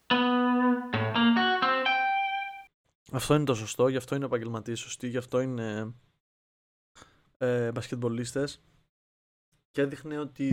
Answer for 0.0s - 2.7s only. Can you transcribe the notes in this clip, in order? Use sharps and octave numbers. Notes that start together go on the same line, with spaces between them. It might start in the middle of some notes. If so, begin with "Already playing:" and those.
B3
A2
A#3
F#4
C4
G5